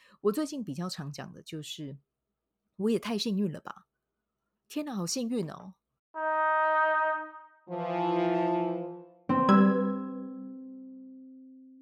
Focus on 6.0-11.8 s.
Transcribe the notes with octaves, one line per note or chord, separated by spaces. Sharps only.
D#4
E3 F3
C4
G3 B4 E6 G#6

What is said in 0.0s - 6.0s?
我最近比较常讲的就是，我也太幸运了吧！天哪，好幸运哦！